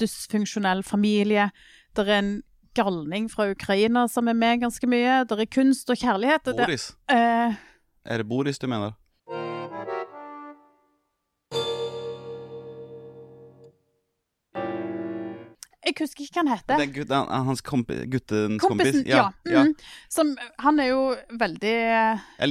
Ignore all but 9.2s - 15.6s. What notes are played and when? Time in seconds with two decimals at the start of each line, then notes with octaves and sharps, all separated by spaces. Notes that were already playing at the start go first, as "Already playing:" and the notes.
9.29 A#2 D#3 F4 A#4 C5 A#5
9.69 A2 G3 E4 G#4
9.86 F#4 G4 A#4 C#5 E5
10.10 D4
11.52 C2 F#2 A#3 C#4 A5 D6
14.55 G1 A#2 G3 C#4 E4 G4 C#5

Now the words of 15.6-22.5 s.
jeg husker ikke hva han heter. Den, gut- han, hans kompi, guttens kompis? Ja. ja. Mm, som, han er jo veldig Jeg